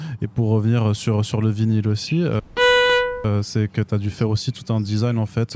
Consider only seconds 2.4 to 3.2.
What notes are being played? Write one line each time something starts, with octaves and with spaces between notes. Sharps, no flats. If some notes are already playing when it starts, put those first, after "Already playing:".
B4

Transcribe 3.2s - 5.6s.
c'est que tu as dû faire aussi tout un design en fait.